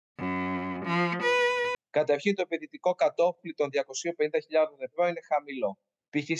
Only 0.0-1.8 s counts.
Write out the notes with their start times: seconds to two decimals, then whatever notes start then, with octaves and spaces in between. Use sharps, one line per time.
0.18 F#2
0.85 F3
1.23 B4